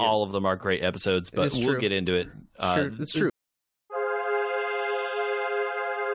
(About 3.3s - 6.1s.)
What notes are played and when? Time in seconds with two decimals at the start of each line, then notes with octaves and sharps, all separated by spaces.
3.90 G#4 C5 F5